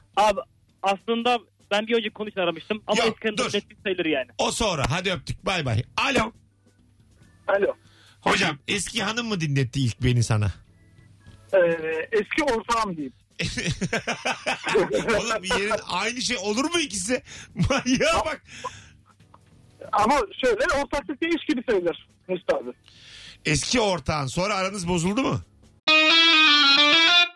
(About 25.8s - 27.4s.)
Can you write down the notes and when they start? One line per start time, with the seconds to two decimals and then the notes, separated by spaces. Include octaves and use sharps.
25.88 D#4
26.10 E4
26.33 D#4
26.47 D4
26.63 C#4
26.78 D4
26.92 E4
27.07 F4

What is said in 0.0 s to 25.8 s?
Abi aslında Ben bir önceki konuşan aramıştım. Ama Yok, eski hanım dur. bir sayılır yani. O sonra hadi öptük bay bay. Alo. Alo. Hocam eski hanım mı dinletti ilk beni sana? Ee, eski ortağım diyeyim. Oğlum bir yerin aynı şey olur mu ikisi? Manyağa bak. Ama şöyle ortaklık değiş gibi sayılır Mesut abi. Eski ortağın sonra aranız bozuldu mu?